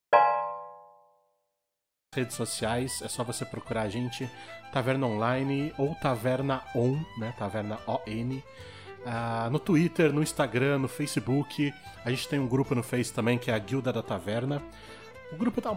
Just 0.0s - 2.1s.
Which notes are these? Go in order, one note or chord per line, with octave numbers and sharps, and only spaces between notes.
B4 D5 F5 G#5 A#5 C6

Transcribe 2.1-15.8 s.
redes sociais, é só você procurar a gente, Taverna Online ou Taverna On, né? Taverna ON. Uh, no Twitter, no Instagram, no Facebook. A gente tem um grupo no Face também que é a Guilda da Taverna. O grupo tá um